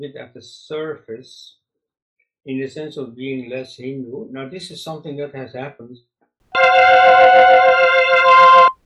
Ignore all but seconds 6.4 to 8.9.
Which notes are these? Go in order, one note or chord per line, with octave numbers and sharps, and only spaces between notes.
C5 F5 F#5
C6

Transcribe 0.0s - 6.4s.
bit at the surface, in the sense of being less Hindu. Now, this is something that has happened